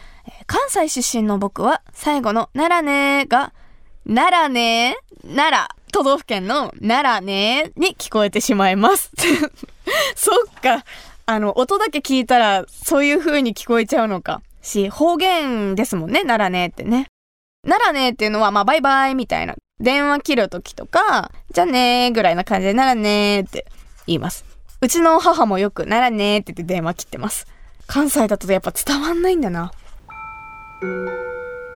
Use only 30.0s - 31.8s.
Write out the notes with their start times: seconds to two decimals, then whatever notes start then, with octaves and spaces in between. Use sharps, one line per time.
30.09 A5 E6 D7
30.82 F#3 B4 F6 F#6 C#7
31.07 A5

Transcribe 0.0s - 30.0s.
え関西出身の僕は最後の奈良ねーが奈良ねー奈良都道府県の奈良ねーに聞こえてしまいます。そっか。あの、音だけ聞いたらそういう風に聞こえちゃうのか。し、方言ですもんね、奈良ねーってね。奈良ねーっていうのは、まあ、バイバイみたいな。電話切るときとか、じゃねーぐらいな感じで、奈良ねーって言います。うちの母もよく、奈良ねーって言って電話切ってます。関西だとやっぱ伝わんないんだな。